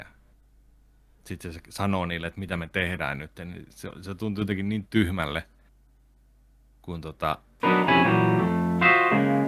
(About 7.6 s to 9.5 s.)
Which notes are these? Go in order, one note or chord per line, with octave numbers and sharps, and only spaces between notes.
F#3 B3 D4 D#4 A#4 B4
F2 C3 C#4 E4 G#5 B5
A#2 E3 F#3 G3 G4
F2 A3
F4 F#4 C5 D#5 E5
C#3 G#3 A#3